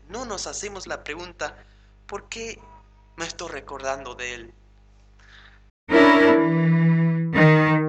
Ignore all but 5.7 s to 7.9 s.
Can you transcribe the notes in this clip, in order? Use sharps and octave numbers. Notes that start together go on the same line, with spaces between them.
C#4 D4 E4 A#4
E3
D#3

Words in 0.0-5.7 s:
No nos hacemos la pregunta, ¿por qué me estoy recordando de él?